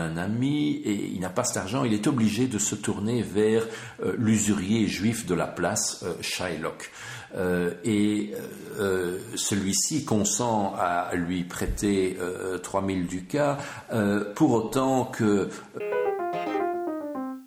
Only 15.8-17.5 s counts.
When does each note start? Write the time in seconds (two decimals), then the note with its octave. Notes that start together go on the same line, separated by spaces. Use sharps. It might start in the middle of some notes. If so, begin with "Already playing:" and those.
Already playing: F3 G#3
15.92 B4
16.05 G4
16.19 F4
16.33 F3 G#3 F4
16.46 G#3 C4 D#4
16.54 G4
16.60 F4
16.74 F4
16.87 D#4
17.01 D4
17.15 C4